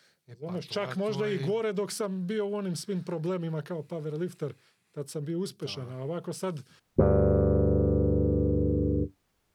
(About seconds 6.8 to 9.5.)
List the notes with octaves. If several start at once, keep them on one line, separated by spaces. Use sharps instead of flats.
D2 G2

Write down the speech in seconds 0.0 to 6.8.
Razumeš, тоа- čak тоа možda i е- gore dok sam bio u onim svim problemima kao powerlifter, tad sam bio uspešan, Da. a ovako sad